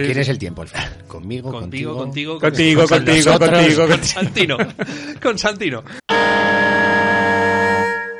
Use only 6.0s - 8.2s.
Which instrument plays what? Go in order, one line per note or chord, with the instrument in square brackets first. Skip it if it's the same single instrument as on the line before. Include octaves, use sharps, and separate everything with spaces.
[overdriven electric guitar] G2 G#3 [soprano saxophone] A#4 [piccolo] G#6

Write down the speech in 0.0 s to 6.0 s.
quién sí. es el tiempo al final? ¿Conmigo? Contigo, ¿Contigo? contigo, Contigo, Con contigo, con. Santino. Con Santino.